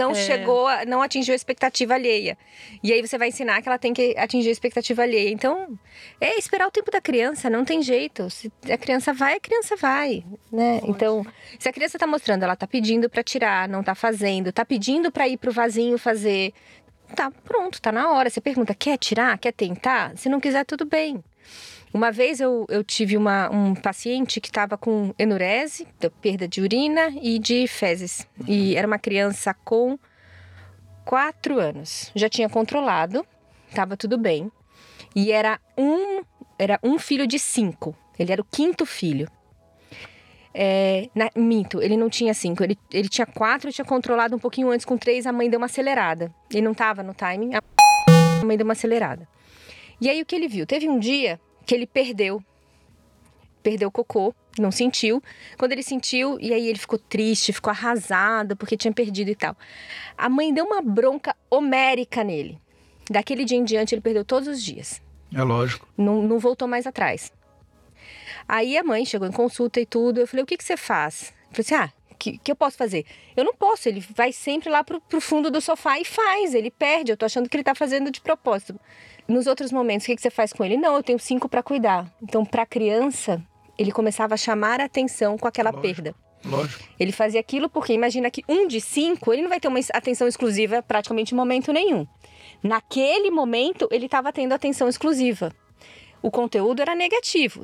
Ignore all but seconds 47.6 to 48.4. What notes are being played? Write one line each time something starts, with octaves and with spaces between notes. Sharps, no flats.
G#5
E3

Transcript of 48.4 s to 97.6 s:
mãe deu uma acelerada. E aí o que ele viu? Teve um dia que ele perdeu, perdeu o cocô, não sentiu. Quando ele sentiu, e aí ele ficou triste, ficou arrasado porque tinha perdido e tal. A mãe deu uma bronca homérica nele. Daquele dia em diante ele perdeu todos os dias. É lógico. Não, não voltou mais atrás. Aí a mãe chegou em consulta e tudo. Eu falei, o que, que você faz? Eu falei assim, ah, o que, que eu posso fazer? Eu não posso, ele vai sempre lá pro, pro fundo do sofá e faz, ele perde. Eu tô achando que ele tá fazendo de propósito. Nos outros momentos, o que, que você faz com ele? Não, eu tenho cinco para cuidar. Então, pra criança, ele começava a chamar a atenção com aquela Lógico. perda. Lógico. Ele fazia aquilo porque imagina que um de cinco, ele não vai ter uma atenção exclusiva praticamente em momento nenhum. Naquele momento, ele estava tendo atenção exclusiva. O conteúdo era negativo,